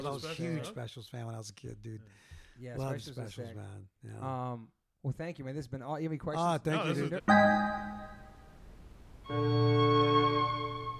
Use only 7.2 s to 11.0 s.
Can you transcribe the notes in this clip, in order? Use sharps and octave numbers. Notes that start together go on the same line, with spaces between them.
G#2 D#5 G5 G#5 B6
A#2 D3 C#6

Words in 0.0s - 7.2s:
I was a specials. huge Okay. specials fan when I was a kid, dude. Yeah, love the specials, are specials, sick. man. Yeah. Um, well, thank you, man. This has been all. You have any questions? Ah, thank no, you, this is, dude.